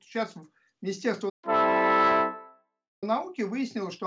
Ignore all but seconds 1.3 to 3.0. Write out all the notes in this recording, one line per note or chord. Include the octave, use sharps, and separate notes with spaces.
G3 C4 E4 A4 E5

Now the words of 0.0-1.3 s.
сейчас Министерство